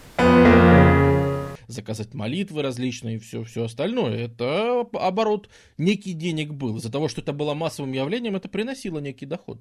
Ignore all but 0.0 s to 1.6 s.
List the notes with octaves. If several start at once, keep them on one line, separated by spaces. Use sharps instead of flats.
F2 B3
F2 A#3
C#3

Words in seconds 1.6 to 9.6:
заказать молитвы различные, и все, все остальное. Это оборот некий денег был. Из-за того, что это было массовым явлением, это приносило некий доход,